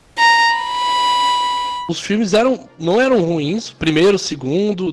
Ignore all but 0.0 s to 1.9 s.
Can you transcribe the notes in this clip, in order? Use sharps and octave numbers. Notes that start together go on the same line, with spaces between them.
A#5
B5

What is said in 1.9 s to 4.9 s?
Os filmes eram, não eram ruins. Primeiro, segundo,